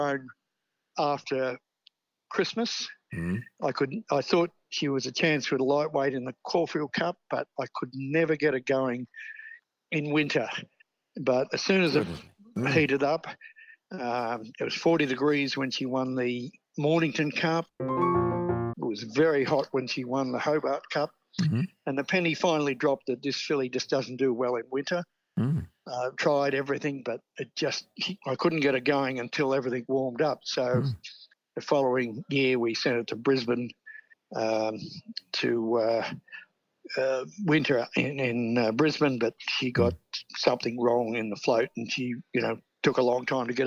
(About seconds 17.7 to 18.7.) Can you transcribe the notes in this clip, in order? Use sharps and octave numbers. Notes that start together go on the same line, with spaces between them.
C3
C6
F3 C#6
A#2
F3
A#2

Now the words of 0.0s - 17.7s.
own after Christmas. Mm. I could I thought she was a chance for the lightweight in the Caulfield Cup, but I could never get it going in winter. But as soon as it Mm. heated up, um, it was 40 degrees when she won the Mornington Cup.